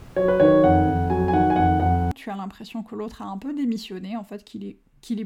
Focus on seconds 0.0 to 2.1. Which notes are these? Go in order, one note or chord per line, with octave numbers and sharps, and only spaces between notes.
F#3 C#5
B4
D#3 C#5
F2 F#5
F2
F#3 G#5
G#5
D#3 F#5
G#5
F2 F#5
F2 F#5